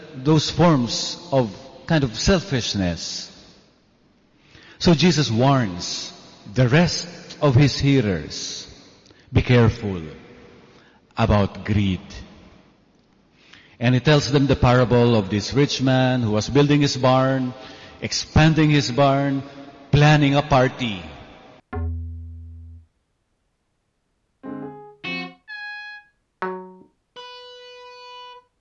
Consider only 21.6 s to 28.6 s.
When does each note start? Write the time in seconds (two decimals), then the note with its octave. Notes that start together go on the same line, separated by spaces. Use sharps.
21.73 E2
24.43 D3 G#3 C4
24.62 G#4
25.05 F3 C4 F#4
25.49 G#5
26.42 F#3
27.17 B4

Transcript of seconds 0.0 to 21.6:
those forms of kind of selfishness. So Jesus warns the rest of his hearers, be careful about greed. And he tells them the parable of this rich man who was building his barn, expanding his barn, planning a party,